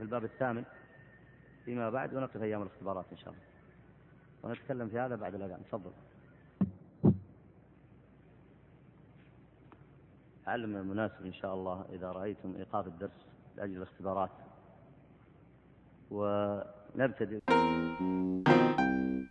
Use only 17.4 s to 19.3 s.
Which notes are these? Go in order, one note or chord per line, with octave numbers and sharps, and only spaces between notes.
E2 C4 A#4
F#2
B2 D#3 F3 C4
C2 G5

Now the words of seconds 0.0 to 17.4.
في الباب الثامن فيما بعد ونقف أيام الاختبارات إن شاء الله. ونتكلم في هذا بعد الأذان. تفضل. علم المناسب إن شاء الله إذا رأيتم إيقاف الدرس لأجل الاختبارات. ونبتدئ